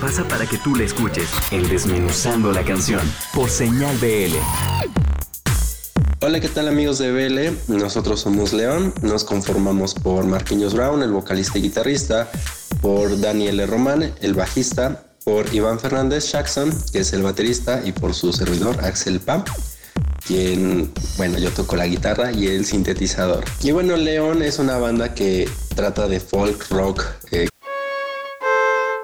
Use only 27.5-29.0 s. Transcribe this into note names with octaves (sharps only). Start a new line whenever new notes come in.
C#5 C#6
A4 C5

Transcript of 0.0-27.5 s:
pasa para que tú la escuches. En Desmenuzando la canción. Por Señal BL. Hola, ¿qué tal amigos de BL? Nosotros somos León, nos conformamos por Marquinhos Brown, el vocalista y guitarrista, por Daniel Román, el bajista, por Iván Fernández Jackson, que es el baterista, y por su servidor Axel Pam quien, bueno, yo toco la guitarra y el sintetizador. Y bueno, León es una banda que trata de folk rock eh,